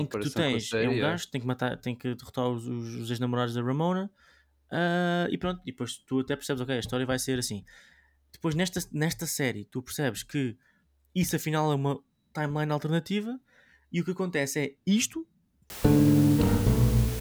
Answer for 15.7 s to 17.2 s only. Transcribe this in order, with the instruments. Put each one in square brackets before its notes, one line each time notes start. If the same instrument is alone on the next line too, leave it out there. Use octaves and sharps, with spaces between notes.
[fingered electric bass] G#2 D3 A3
D1 C2 G2 A#3
A#1 B2 A3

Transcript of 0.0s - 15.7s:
em que tu tens é um é. gajo que tem que matar, tem que derrotar os, os, os ex-namorados da Ramona ah, e pronto, e depois tu até percebes, ok, a história vai ser assim. Depois nesta, nesta série tu percebes que isso afinal é uma timeline alternativa e o que acontece é isto